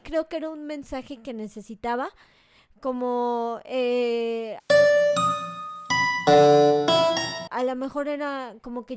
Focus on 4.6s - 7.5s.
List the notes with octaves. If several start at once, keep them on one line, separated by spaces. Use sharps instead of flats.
D5
D#6
B5
D3
E4
A#5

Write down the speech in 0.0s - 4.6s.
creo que era un mensaje que necesitaba como eh,